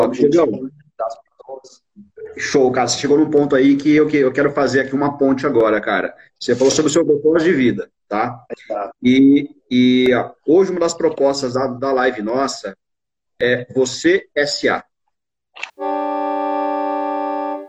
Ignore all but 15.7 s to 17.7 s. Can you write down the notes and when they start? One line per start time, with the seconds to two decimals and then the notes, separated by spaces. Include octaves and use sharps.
15.80 D4 G4 C#5